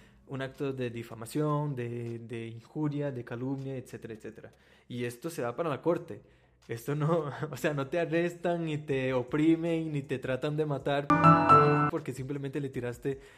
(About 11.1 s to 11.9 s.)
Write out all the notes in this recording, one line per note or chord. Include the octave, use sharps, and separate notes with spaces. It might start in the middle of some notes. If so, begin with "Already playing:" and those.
Already playing: E3 D4 D6
E3 E6
D3 E6